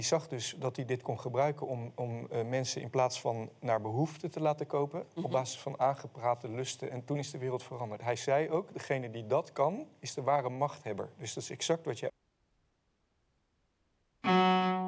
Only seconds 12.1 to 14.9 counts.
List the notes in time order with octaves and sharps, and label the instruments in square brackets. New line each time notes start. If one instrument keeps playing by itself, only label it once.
[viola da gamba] F#3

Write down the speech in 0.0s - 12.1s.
zag dus dat hij dit kon gebruiken om, om mensen in plaats van naar behoefte te laten kopen, op basis van aangeprate lusten. En toen is de wereld veranderd. Hij zei ook, degene die dat kan, is de ware machthebber. Dus dat is exact wat jij